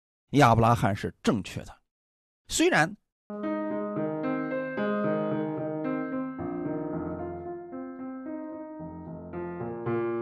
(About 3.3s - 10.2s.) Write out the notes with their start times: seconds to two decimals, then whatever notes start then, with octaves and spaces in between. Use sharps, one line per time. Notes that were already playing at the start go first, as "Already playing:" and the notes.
Already playing: G#3
3.43 D#4
3.70 G#3
3.96 D#3
4.23 C4
4.51 C5
4.77 G#3
5.04 D#3
5.31 D#3
5.57 D#3
5.84 C4
6.12 C4
6.38 A#1
6.65 D#3
6.92 F1
7.19 F4
7.45 F4
7.72 C4
7.99 C4
8.26 D#4
8.52 D#4
8.79 F1
9.07 F1
9.33 F3
9.60 A#2
9.86 A#2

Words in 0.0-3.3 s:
亚伯拉罕是正确的，虽然